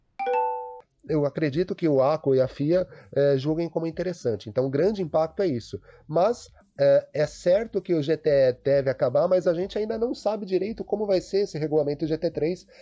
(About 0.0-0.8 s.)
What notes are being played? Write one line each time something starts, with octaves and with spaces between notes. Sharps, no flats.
G5
B4
A5